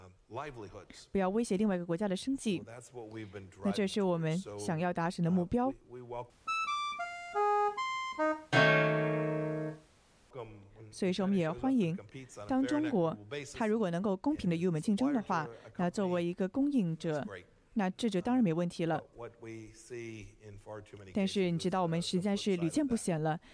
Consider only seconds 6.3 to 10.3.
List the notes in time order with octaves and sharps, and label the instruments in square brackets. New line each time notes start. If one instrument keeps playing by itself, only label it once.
[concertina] E6
D6
F5
G#4
C6
D#4
[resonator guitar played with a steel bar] D#3 F#3 A3 A#3 C#4 D#4